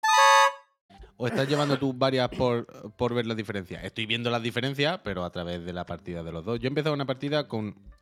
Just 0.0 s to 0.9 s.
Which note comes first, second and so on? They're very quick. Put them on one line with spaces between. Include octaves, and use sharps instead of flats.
A5 D#6 B5 C#5